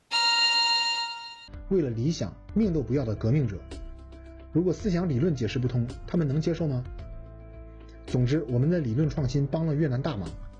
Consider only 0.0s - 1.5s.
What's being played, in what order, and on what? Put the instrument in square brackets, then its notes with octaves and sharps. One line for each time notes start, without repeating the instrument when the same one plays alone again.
[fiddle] A#5 F6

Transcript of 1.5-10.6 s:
为了理想命都不要的革命者。如果思想理论解释不通，他们能接受吗？总之，我们的理论创新帮了越南大忙。